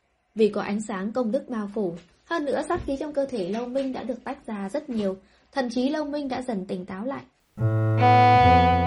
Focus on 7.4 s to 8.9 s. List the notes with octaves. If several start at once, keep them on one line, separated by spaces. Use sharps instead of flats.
A2
B3
F2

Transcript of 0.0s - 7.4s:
Vì có ánh sáng công đức bao phủ, hơn nữa sát khí trong cơ thể Lâu Minh đã được tách ra rất nhiều, thậm chí Lâu Minh đã dần tỉnh táo lại,